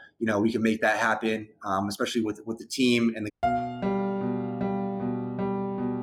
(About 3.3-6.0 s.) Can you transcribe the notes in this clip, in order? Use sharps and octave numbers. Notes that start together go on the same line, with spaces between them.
B2 F5
G3
B2
G3
B2
G3
B2